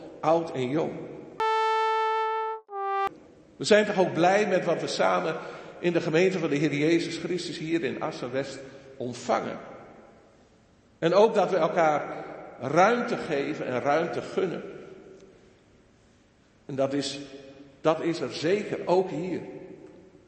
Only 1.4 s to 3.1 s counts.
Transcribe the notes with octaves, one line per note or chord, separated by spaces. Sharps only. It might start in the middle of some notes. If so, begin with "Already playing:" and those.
Already playing: A4
G4